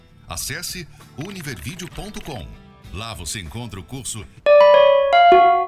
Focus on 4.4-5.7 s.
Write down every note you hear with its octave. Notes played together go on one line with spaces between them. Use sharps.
D5
B5
C#5
F5
F#4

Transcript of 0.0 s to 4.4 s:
Acesse univervideo.com. Lá você encontra o curso